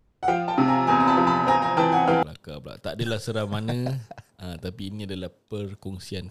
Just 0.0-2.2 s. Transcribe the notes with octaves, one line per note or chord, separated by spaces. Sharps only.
F#5
F3 F5 G5
G5 A5
C3
G#5 A#5
E2 G#5 A#5
A#5
A5 B5
F3
A5 B5
C4 G#5 A#5
G#5 A#5
E3 G5 A5
F#5 G#5
E3 F5 G5